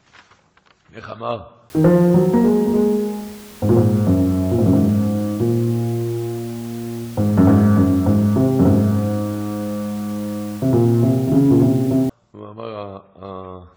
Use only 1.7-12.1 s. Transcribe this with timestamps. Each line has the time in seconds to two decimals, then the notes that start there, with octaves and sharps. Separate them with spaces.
1.75 D#3
1.84 F3
2.14 F#3
2.33 A#3
2.44 G#3
2.66 A#3
2.73 G#3
3.62 G#2
3.69 A#2
3.76 G#2
4.07 F#2
4.51 A#2
4.58 G#2
4.66 F#2
4.73 G#2
5.40 A#2
7.17 G#2
7.38 F#2
7.47 G#2
7.77 F#2
8.06 G#2
8.36 C3
8.59 F#2
8.65 G#2
10.62 C3
10.73 A#2
11.03 C3
11.27 C3
11.32 C#3
11.50 A#2
11.61 C3
11.91 C3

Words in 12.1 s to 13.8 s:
הוא אמר,